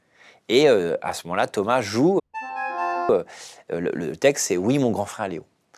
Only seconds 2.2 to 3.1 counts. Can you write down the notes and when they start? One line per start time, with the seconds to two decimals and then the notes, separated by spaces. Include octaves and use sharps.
2.34 A5
2.42 C4
2.56 G#5
2.69 F4
2.77 A5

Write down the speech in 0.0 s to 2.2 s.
Et euh, à ce moment-là, Thomas joue.